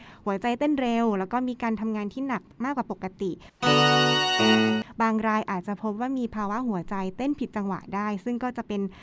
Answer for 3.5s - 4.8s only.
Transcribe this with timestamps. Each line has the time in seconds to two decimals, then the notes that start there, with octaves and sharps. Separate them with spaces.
3.63 D3 B3 F#4 A#5 F#6
4.39 A2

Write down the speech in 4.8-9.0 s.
บางรายอาจจะพบว่ามีภาวะหัวใจเต้นผิดจังหวะได้ ซึ่งก็จะเป็น